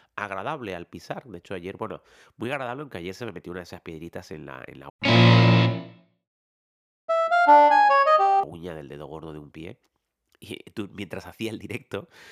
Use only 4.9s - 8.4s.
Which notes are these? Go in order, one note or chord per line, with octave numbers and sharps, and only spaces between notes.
A#2 F3 C#4 E4
E5
F5
D4
G#5
C#5
D#5
G4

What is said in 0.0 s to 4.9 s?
agradable al pisar. De hecho, ayer, bueno, muy agradable, aunque ayer se me metió una de esas piedritas en la, en la